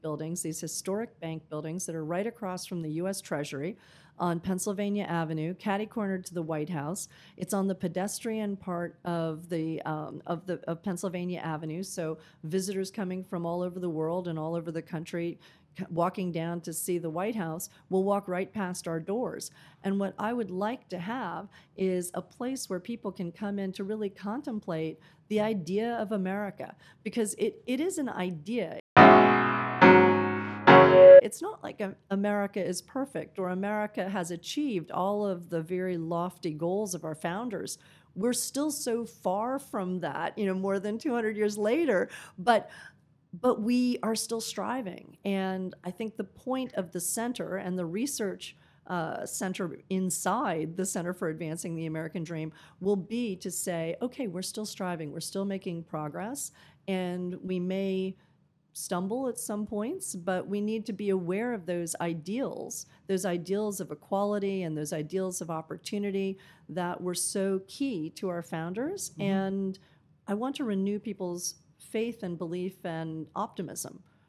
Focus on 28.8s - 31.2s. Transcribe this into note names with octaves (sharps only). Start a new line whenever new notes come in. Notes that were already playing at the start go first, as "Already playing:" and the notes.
B1 B2 G#3 C#4 E4
G#2 F#3 C#4
F#2 C#3 F#3 C#5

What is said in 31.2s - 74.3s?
It's not like a, America is perfect or America has achieved all of the very lofty goals of our founders. We're still so far from that, you know, more than 200 years later. But but we are still striving. And I think the point of the center and the research uh, center inside the Center for Advancing the American Dream will be to say, okay, we're still striving, we're still making progress, and we may stumble at some points, but we need to be aware of those ideals, those ideals of equality and those ideals of opportunity that were so key to our founders. And I want to renew people's faith and belief and optimism